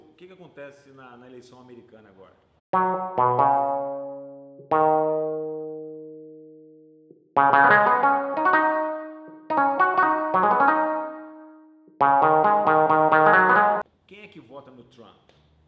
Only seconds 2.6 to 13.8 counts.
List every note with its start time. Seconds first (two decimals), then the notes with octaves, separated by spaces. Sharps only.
2.73 F#3
3.18 B2
3.39 C#3
4.71 D#3
7.37 C#3
7.53 C#3
7.64 B3
7.70 G#3
7.87 B3
8.03 C#4
8.37 D#4
8.45 F#4
8.53 D#4
9.50 D#4
9.57 C#4
9.80 F#4
9.98 F#4
10.03 D#4
10.34 F#3
10.43 G#3
10.51 B3
10.60 C#4
10.68 D#4
12.01 C#3
12.22 D#3
12.44 G#3
12.67 D#3
12.90 D#3
13.12 D#3
13.26 G#3
13.33 F#3
13.49 B3
13.56 G#3